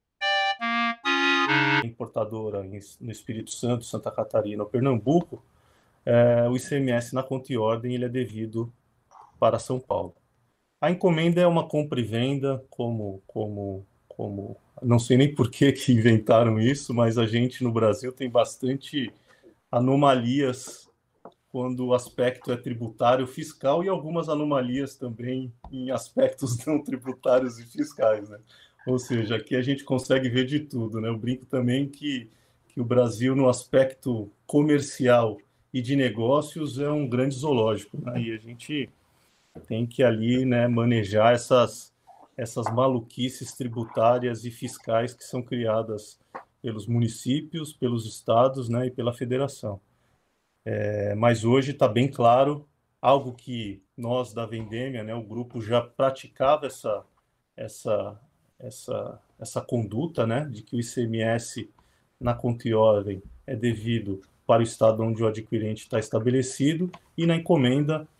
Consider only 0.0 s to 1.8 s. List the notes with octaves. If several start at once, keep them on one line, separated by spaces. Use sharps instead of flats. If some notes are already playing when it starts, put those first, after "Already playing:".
D5 G5
A#3
C#4 F4 D#6
C#3 D4 D#4